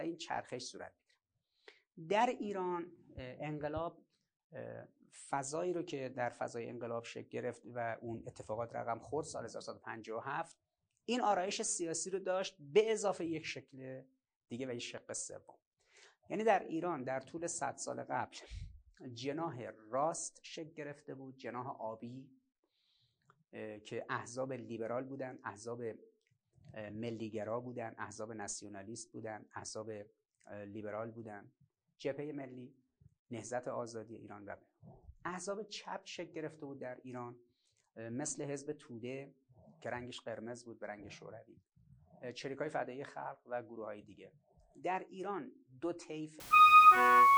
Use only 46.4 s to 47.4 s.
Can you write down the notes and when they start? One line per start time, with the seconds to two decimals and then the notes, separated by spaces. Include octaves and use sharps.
46.52 D#6
46.92 B3 F#4 C#6